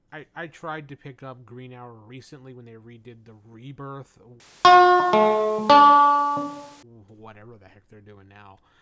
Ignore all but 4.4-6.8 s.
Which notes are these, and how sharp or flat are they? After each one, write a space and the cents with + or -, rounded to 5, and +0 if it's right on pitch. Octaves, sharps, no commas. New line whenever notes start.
F4 +45
A3 -45
D4 -30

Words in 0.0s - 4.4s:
I, I tried to pick up Green Arrow recently when they redid the Rebirth,